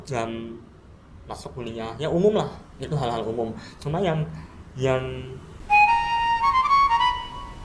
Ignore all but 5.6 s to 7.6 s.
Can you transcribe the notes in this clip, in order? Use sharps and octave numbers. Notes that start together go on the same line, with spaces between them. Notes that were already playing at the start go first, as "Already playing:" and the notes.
G#5
A#5
C#6
C6
D6
C#6
A#5
B5